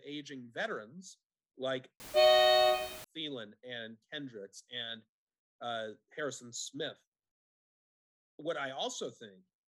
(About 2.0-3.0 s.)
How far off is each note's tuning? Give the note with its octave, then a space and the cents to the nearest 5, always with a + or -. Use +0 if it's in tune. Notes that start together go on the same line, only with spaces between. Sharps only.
F#4 +0 D#5 +0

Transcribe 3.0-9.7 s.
Thielen and Kendricks and uh, Harrison Smith. What I also think